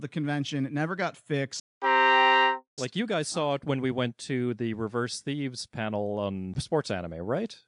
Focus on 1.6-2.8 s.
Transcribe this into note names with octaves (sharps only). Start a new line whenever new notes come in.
C4 G4 A#5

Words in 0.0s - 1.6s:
the convention, it never got fixed.